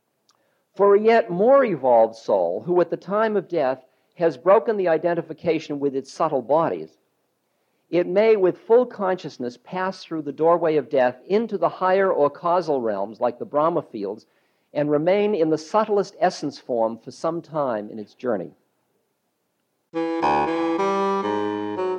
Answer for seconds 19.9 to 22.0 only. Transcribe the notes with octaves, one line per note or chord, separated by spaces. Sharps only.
E3
D2
E3
G3
G#2
F#3